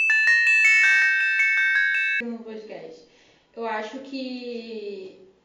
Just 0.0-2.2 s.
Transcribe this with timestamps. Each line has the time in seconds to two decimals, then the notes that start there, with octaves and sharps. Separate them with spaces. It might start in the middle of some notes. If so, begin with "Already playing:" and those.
Already playing: E7
0.10 A6
0.27 A#6
0.47 E7
0.65 C#7
0.83 G6
1.02 A#6
1.20 E7
1.39 C#7
1.57 G6
1.75 G#6
1.95 E7